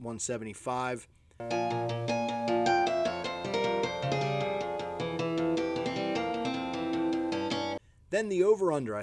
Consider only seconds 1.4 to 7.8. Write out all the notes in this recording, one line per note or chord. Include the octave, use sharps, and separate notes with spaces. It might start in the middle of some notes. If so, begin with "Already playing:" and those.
Already playing: A#2
F3 G#5
A#2
A#2
A#2 G#5
A#2
F3
F2 G5
F2 E5
F2 C#5
F2 C5
G3
A#4
F2
F2 C5
C#3
G#4
G3
F2
F2
F2
E3
E3
F2
F2 G4
E3
C4
G3
F2 A#3
F2
C4
F2
E3
F2
F2
G2 C#4
G2 C#4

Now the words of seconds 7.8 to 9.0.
Then the over under I